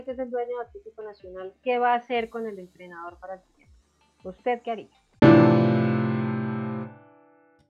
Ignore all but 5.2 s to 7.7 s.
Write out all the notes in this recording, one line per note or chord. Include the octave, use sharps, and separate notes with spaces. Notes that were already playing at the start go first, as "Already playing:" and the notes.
A2 C3 E3 F3 D4